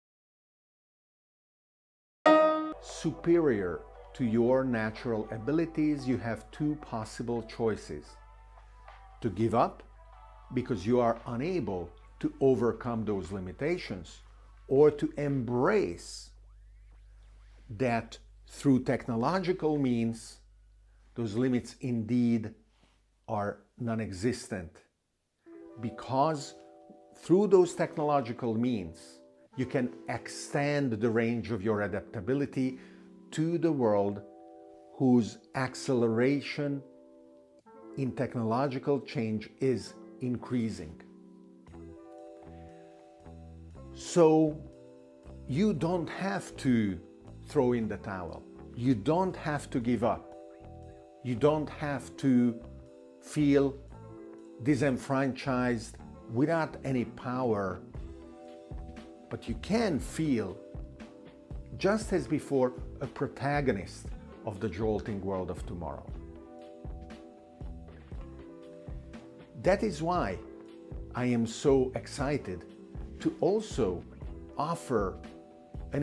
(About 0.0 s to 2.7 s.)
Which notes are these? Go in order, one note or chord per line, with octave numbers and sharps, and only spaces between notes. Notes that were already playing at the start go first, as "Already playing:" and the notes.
D#4